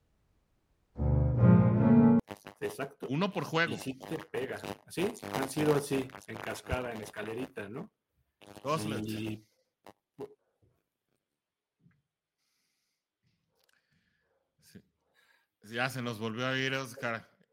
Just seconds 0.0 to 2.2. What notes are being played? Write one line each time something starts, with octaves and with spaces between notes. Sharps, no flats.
D2 B2
A#1 G2 C3 F3 G#3
D3 A3 A#3 C#4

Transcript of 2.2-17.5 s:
Exacto. Uno por juego. Y sí te pega. Así han sido así, en cascada, en escalerita, ¿no? y, Ya se nos volvió a ir, Oscar.